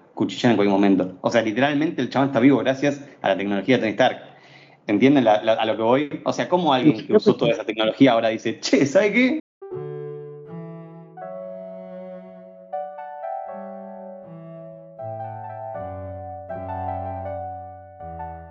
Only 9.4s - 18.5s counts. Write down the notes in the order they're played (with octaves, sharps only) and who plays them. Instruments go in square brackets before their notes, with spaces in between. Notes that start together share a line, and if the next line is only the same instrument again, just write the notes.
[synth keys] G4
[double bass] D3 [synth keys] F#4 A4
[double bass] E3
[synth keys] F#5
[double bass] F#3 [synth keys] C#5 E5
[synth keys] D5 F#5
F#5 A5
E5 G5
[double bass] G3 [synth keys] C#5 E5
[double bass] E3
[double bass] A2 [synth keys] E5 G5
[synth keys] G5
F#5 A5
A5
E5 G5
[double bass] F#2 [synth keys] D5 F#5
[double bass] F#2 [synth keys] E5 G5
[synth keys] F#5 A5
E5 G5
E5 G5
G5
D5 F#5
[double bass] E2 [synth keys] D5 F#5
[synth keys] F#5 A5